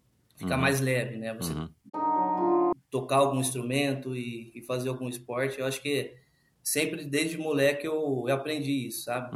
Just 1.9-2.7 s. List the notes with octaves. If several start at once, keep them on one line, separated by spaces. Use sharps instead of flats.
D3 D#4
F#3
D3 F4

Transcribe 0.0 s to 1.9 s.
fica Uhum. mais leve, né? Você Uhum.